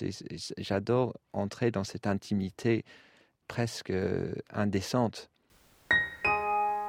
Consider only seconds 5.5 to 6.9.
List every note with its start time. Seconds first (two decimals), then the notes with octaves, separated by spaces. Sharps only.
5.91 A#6
6.25 G#3 G#4 D#7